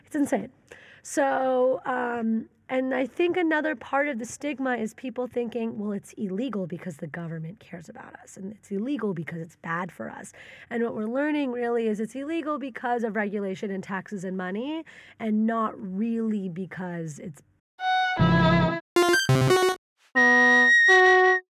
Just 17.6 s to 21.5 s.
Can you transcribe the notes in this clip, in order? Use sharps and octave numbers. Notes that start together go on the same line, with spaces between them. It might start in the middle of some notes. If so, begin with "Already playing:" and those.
F#5
A1 C#3 F3 E4
F4
G6
C3
F#4
B3 A#6
F#4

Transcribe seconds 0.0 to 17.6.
It's insane. So, um, and I think another part of the stigma is people thinking, well, it's illegal because the government cares about us, and it's illegal because it's bad for us. And what we're learning really is it's illegal because of regulation and taxes and money, and not really because it's